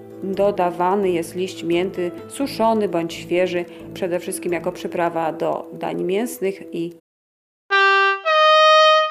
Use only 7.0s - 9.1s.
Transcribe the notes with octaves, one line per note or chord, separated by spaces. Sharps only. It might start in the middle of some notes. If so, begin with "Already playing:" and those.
G4
D#5